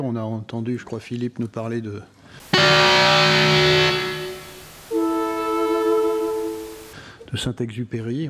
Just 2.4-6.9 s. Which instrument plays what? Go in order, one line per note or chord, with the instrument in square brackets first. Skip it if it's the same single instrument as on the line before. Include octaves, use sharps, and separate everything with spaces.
[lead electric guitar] F#4 D5
[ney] E4 [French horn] A4